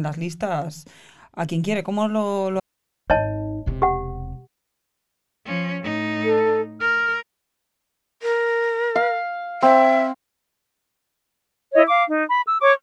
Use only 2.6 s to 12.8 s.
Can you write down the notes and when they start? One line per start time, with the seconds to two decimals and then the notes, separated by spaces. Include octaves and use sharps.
3.10 G#1 D#4 C#5 D#5 A5
3.66 E1 C3
3.82 G4 F#5
5.46 F3 C#4
5.83 A2 D#4
6.25 A4
6.81 A#4 F6
8.23 A#4
8.96 F5
9.62 C4 E5
11.74 E4 C#5 D#5
11.88 F5 D6
12.08 D#4
12.29 B5
12.47 E6
12.61 C#5 C#6 D6